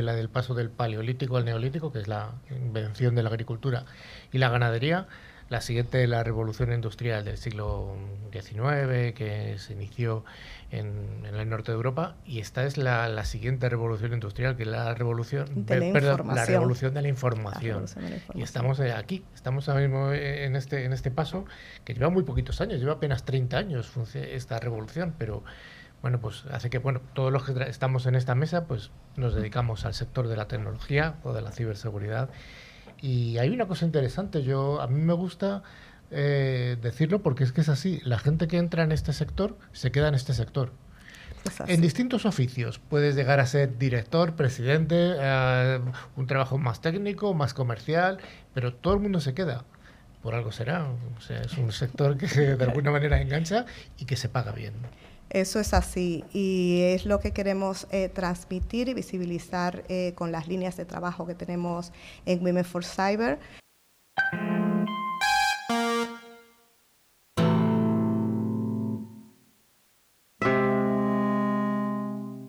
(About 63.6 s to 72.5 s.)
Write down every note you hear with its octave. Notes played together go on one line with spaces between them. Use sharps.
G5 G6
F3 G#3 A3
C6
G5 G#5
A#3
A2 C3 E3 F#3 A3
C3 G#3 E5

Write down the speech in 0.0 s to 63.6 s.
la del paso del paleolítico al neolítico, que es la invención de la agricultura y la ganadería, la siguiente la revolución industrial del siglo XIX, que se inició en, el norte de Europa, y esta es la, siguiente revolución industrial, que es la revolución de la, perdón, la revolución de la información. Y estamos eh, aquí, estamos ahora mismo eh, en este, en este paso, que lleva muy poquitos años, lleva apenas 30 años esta revolución, pero bueno, pues hace que bueno, todos los que estamos en esta mesa, pues nos dedicamos al sector de la tecnología o de la ciberseguridad y hay una cosa interesante, yo a mí me gusta eh, decirlo porque es que es así, la gente que entra en este sector se queda en este sector. En distintos oficios puedes llegar a ser director, presidente, eh, un trabajo más técnico, más comercial, pero todo el mundo se queda. Por algo será. O sea, es un sector que de alguna manera engancha y que se paga bien. Eso es así y es lo que queremos eh, transmitir y visibilizar eh, con las líneas de trabajo que tenemos en Women for Cyber.